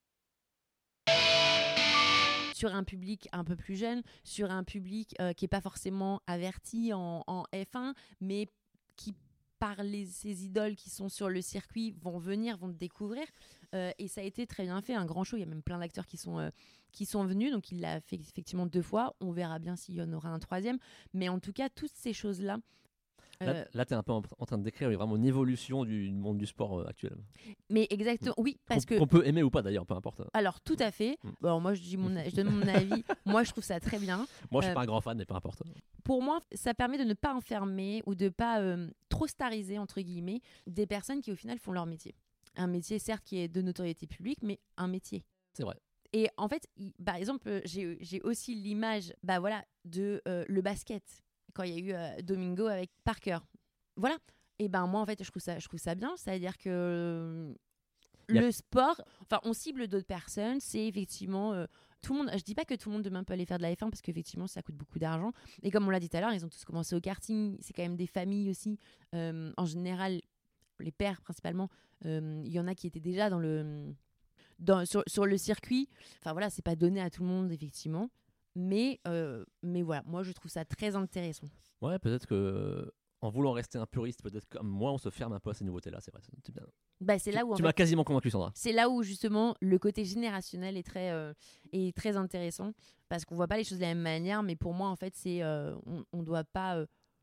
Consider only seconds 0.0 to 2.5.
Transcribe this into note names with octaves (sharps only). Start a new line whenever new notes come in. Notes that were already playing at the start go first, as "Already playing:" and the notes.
D3 B4 E5
B3 D4
D6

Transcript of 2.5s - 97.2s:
Sur un public un peu plus jeune, sur un public euh, qui n'est pas forcément averti en, en F1, mais qui, par les, ces idoles qui sont sur le circuit, vont venir, vont te découvrir. Euh, et ça a été très bien fait, un grand show. Il y a même plein d'acteurs qui, sont euh, qui sont venus. Donc il l'a fait effectivement deux fois. On verra bien s'il y en aura un troisième. Mais en tout cas, toutes ces choses-là. Là, euh, là tu es un peu en, en train de décrire vraiment une évolution du monde du sport euh, actuel. mais exactement, oui, parce Qu'on que qu'on peut aimer ou pas d'ailleurs, peu importe. Alors, tout à fait. Mm. Bon, moi, je, dis mon, je donne mon avis. moi, je trouve ça très bien. Moi, je suis Euh, pas un grand fan, mais peu importe. Pour moi, ça permet de ne pas enfermer ou de pas trop stariser, entre guillemets, des personnes qui, au final, font leur métier. Un métier, certes, qui est de notoriété publique, mais un métier. C'est vrai. Et en fait, il- par exemple, j'ai j'ai aussi l'image bah voilà, de euh, le basket, quand il y a eu euh, Domingo avec Parker. Voilà. Et ben moi, en fait, je trouve ça, je trouve ça bien. C'est-à-dire que le sport, enfin, on cible d'autres personnes. C'est effectivement euh, tout le monde. Je dis pas que tout le monde demain peut aller faire de la F1 parce qu'effectivement, ça coûte beaucoup d'argent. Et comme on l'a dit tout à l'heure, ils ont tous commencé au karting. C'est quand même des familles aussi. Euh, en général, les pères principalement. euh, Il y en a qui étaient déjà dans le dans, sur, sur le circuit. Enfin voilà, c'est pas donné à tout le monde, effectivement. Mais, euh, mais voilà, moi je trouve ça très intéressant. Ouais, peut-être que euh, en voulant rester un puriste, peut-être comme moi, on se ferme un peu à ces nouveautés-là. C'est vrai. c'est bien. Bah, c'est là où tu m'as quasiment convaincu, Sandra. c'est là où justement le côté générationnel est très, euh, est très intéressant parce qu'on voit pas les choses de la même manière. Mais pour moi, en fait, c'est euh, on, on doit pas, euh,